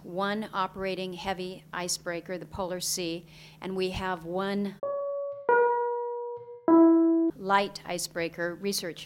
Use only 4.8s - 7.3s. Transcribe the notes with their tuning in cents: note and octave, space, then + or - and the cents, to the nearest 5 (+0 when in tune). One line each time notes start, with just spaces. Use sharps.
C#5 +30
A#4 +45
E4 +0